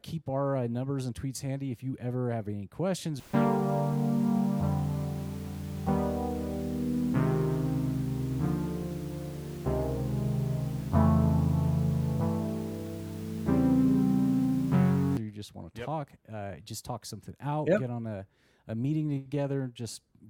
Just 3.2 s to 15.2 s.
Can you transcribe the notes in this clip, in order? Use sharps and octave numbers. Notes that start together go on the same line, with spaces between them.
D3 G3 A#3
F2 D3 G3
D#2 D#3 G3 B3
C#2 C3 D#3
D#2 D3 F3
C#2 C3 D#3 G#3
F2 C#3 E3 A3
G2 E3 A3
E2 C#3 E3 G3 C4
F#2 C#3 F#3